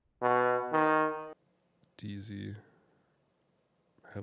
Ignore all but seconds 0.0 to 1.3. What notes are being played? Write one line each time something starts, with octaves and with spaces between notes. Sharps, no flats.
B2
D#3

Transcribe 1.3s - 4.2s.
die sie. Hä,